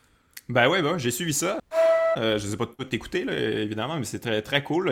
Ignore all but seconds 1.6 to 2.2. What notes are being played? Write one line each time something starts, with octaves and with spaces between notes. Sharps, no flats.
E5